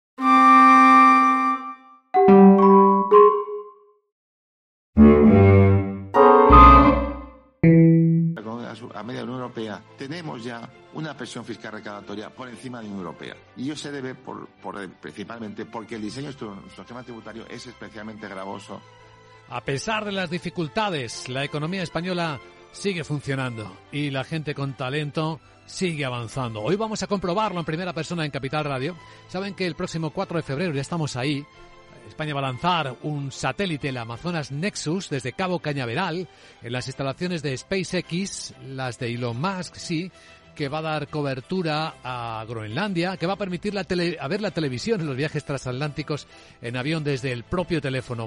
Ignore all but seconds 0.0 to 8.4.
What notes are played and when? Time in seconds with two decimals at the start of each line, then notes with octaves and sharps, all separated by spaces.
0.21 C4 D6
2.14 G4 F#5
2.28 G3
2.58 B5 C#6
3.11 G#4 C6 C#6
4.97 D2
5.26 G2
6.14 B3 C#4 G#4 A4 C5 A#5
6.50 B1 C#3 A3 D4 C5 D#6
7.64 E3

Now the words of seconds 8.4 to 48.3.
a la media de la Unión Europea, tenemos ya una presión fiscal recaudatoria por encima de la Unión Europea. Y ello se debe por, principalmente porque el diseño de nuestro sistema tributario es especialmente gravoso. A pesar de las dificultades, la economía española sigue funcionando y la gente con talento sigue avanzando. Hoy vamos a comprobarlo en primera persona en Capital Radio. Saben que el próximo 4 de febrero ya estamos ahí. España va a lanzar un satélite, el Amazonas Nexus, desde Cabo Cañaveral, en las instalaciones de SpaceX, las de Elon Musk, sí, que va a dar cobertura a Groenlandia, que va a permitir la a ver la televisión en los viajes transatlánticos en avión desde el propio teléfono